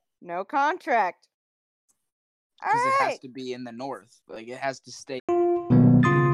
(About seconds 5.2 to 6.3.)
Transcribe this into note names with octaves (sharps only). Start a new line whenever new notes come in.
F4
B2 D#3 F#3 G3 A#3 B3
C#3 F4 C6 D#6 A6